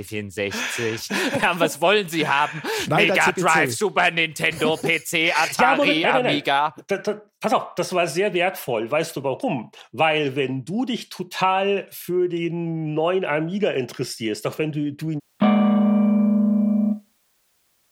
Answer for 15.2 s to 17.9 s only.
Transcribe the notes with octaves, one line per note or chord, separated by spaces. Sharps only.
G#3 A#3 D5 F#5